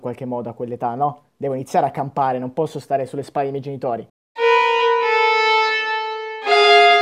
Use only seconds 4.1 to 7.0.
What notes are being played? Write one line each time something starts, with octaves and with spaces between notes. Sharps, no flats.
A#4 B4
A4
G#4 F5